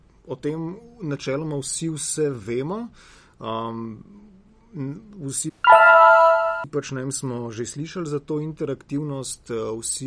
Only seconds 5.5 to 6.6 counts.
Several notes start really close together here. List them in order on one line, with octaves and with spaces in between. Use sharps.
F6 B5 A5 E5 E6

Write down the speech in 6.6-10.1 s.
pač ne smo že slišali za to interaktivnost, vsi